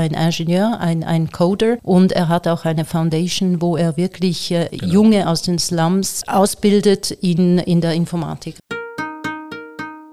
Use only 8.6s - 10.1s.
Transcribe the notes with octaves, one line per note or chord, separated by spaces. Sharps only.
A#4
D#4
D#4
A#4
D#4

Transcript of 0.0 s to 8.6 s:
ein Ingenieur, ein, ein Coder und er hat auch eine Foundation, wo er wirklich äh, genau. Junge aus den Slums ausbildet in, in der Informatik.